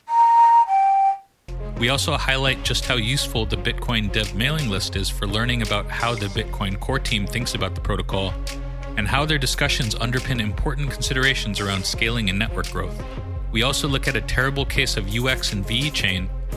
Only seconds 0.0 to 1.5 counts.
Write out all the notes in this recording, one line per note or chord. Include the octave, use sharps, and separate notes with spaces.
A#5
G5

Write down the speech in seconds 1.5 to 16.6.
We also highlight just how useful the Bitcoin dev mailing list is for learning about how the Bitcoin core team thinks about the protocol and how their discussions underpin important considerations around scaling and network growth. We also look at a terrible case of UX and VeChain,